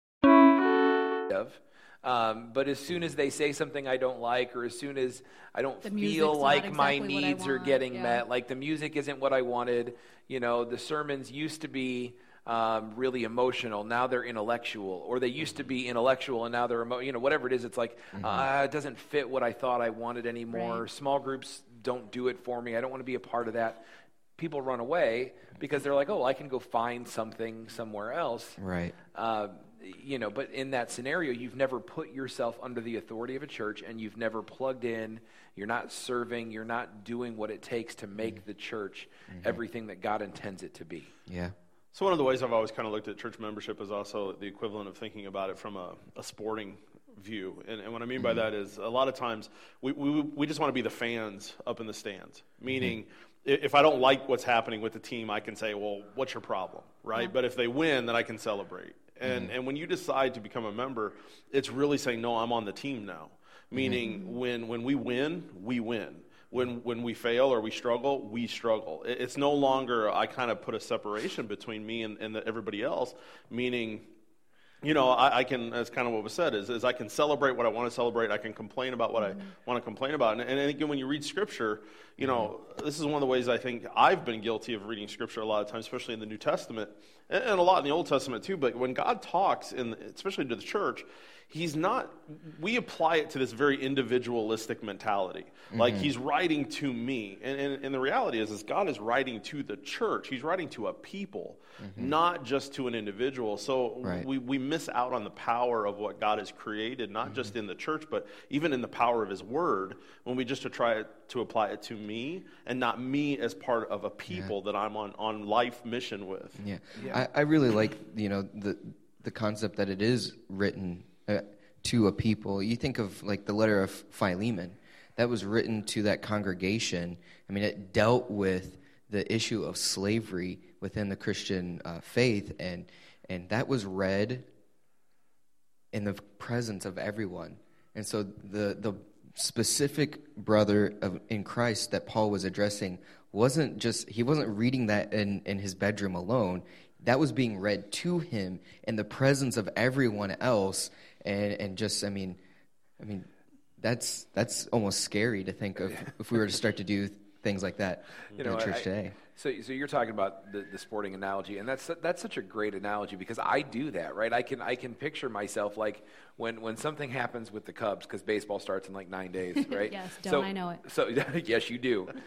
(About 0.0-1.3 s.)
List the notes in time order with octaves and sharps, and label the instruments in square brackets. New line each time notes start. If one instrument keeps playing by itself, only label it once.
[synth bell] C#4 [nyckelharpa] E4
[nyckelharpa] F#4 A4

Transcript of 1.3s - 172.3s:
of. Um, but as soon as they say something I don't like, or as soon as I don't The feel like my exactly what I needs are getting yeah. met, like the music isn't what I wanted, you know, the sermons used to be um, really emotional, now they're intellectual, or they used to be intellectual and now they're emo- you know whatever it is. It's like uh, it doesn't fit what I thought I wanted anymore. Right. Small groups don't do it for me. I don't want to be a part of that. People run away because they're like, oh, I can go find something somewhere else. Right. Uh, you know, but in that scenario, you've never put yourself under the authority of a church and you've never plugged in. You're not serving. You're not doing what it takes to make the church everything that God intends it to be. Yeah. So one of the ways I've always kind of looked at church membership is also the equivalent of thinking about it from a, a sporting view. And, and what I mean by mm-hmm. that is a lot of times we, we, we just want to be the fans up in the stands, mm-hmm. meaning i if I don't like what's happening with the team, I can say, well, what's your problem, right? But if they win, then I can celebrate. And, mm-hmm. and when you decide to become a member, it's really saying, no, I'm on the team now. Meaning when, when we win, we win when when we fail or we struggle, we struggle. It's no longer I kind of put a separation between me and, and the, everybody else, meaning. You know, I, I can, as kind of what was said, is, is I can celebrate what I want to celebrate. I can complain about what I mm-hmm. want to complain about. And, and again, when you read Scripture, you know, mm-hmm. this is one of the ways I think I've been guilty of reading Scripture a lot of times, especially in the New Testament, and, and a lot in the Old Testament too. But when God talks, in, especially to the church, He's not, we apply it to this very individualistic mentality. Like mm-hmm. He's writing to me. And, and, and the reality is, is God is writing to the church. He's writing to a people, mm-hmm. not just to an individual. So Right. we, we miss out on the power of what God has created, not mm-hmm. just in the church, but even in the power of His Word, when we just to try to apply it to me and not me as part of a people that I'm on, on life mission with. Yeah, I, I really like you know the the concept that it is written uh, to a people. You think of like the letter of Philemon, that was written to that congregation. I mean, it dealt with the issue of slavery within the Christian uh, faith, and and that was read in the presence of everyone. And so the the specific brother of, in Christ that Paul was addressing wasn't just he wasn't reading that in, in his bedroom alone. That was being read to him in the presence of everyone else. And, and just I mean I mean that's that's almost scary to think of if we were to start to do things like that you know, in church I- today. So, so you're talking about the, the sporting analogy, and that's that's such a great analogy because I do that, right? I can I can picture myself like when when something happens with the Cubs because baseball starts in like nine days, right? Yes, don't so, I know it. So yes, you do.